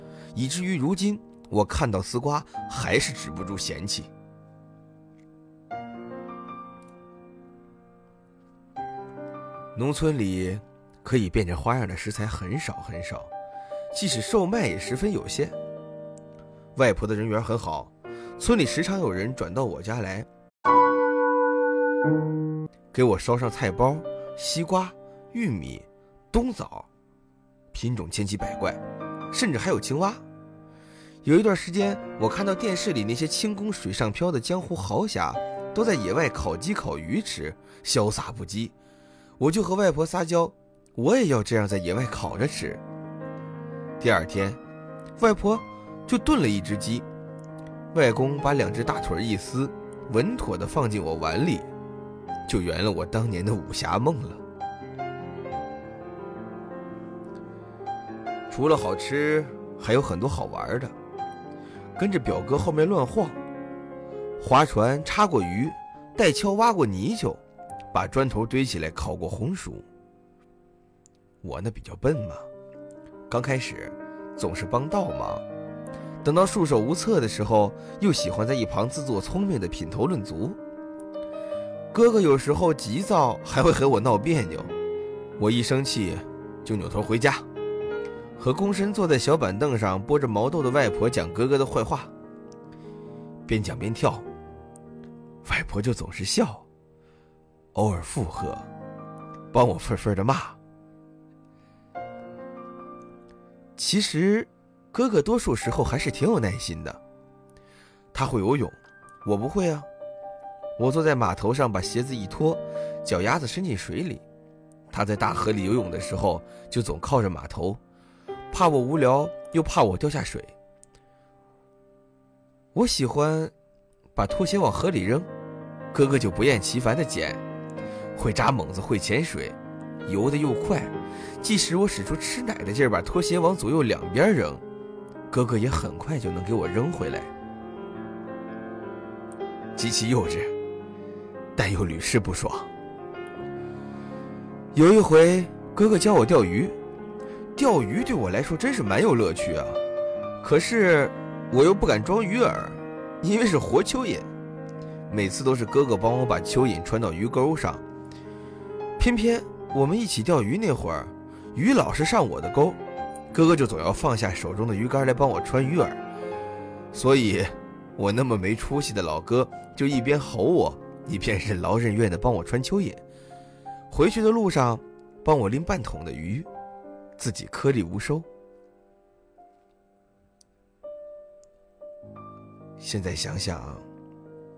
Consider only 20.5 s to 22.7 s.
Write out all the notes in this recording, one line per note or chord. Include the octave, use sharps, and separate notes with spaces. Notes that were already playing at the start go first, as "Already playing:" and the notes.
D4 B4 B5 C#6
D#3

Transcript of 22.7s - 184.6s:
给我捎上菜包、西瓜、玉米、冬枣，品种千奇百怪，甚至还有青蛙。有一段时间，我看到电视里那些轻功水上漂的江湖豪侠，都在野外烤鸡烤鱼吃，潇洒不羁。我就和外婆撒娇，我也要这样在野外烤着吃。第二天，外婆就炖了一只鸡，外公把两只大腿一撕，稳妥地放进我碗里，就圆了我当年的武侠梦了。除了好吃，还有很多好玩的。跟着表哥后面乱晃，划船插过鱼，带锹挖过泥鳅，把砖头堆起来烤过红薯。我那比较笨嘛，刚开始总是帮倒忙，等到束手无策的时候，又喜欢在一旁自作聪明的品头论足。哥哥有时候急躁，还会和我闹别扭，我一生气就扭头回家。和躬身坐在小板凳上剥着毛豆的外婆讲哥哥的坏话，边讲边跳，外婆就总是笑，偶尔附和，帮我愤愤的骂。其实，哥哥多数时候还是挺有耐心的。他会游泳，我不会啊。我坐在码头上，把鞋子一脱，脚丫子伸进水里。他在大河里游泳的时候，就总靠着码头。怕我无聊，又怕我掉下水。我喜欢把拖鞋往河里扔，哥哥就不厌其烦的捡。会扎猛子，会潜水，游得又快。即使我使出吃奶的劲儿把拖鞋往左右两边扔，哥哥也很快就能给我扔回来。极其幼稚，但又屡试不爽。有一回，哥哥教我钓鱼。钓鱼对我来说真是蛮有乐趣啊，可是我又不敢装鱼饵，因为是活蚯蚓。每次都是哥哥帮我把蚯蚓穿到鱼钩上，偏偏我们一起钓鱼那会儿，鱼老是上我的钩，哥哥就总要放下手中的鱼竿来帮我穿鱼饵。所以，我那么没出息的老哥就一边吼我，一边任劳任怨地帮我穿蚯蚓。回去的路上，帮我拎半桶的鱼。自己颗粒无收。现在想想，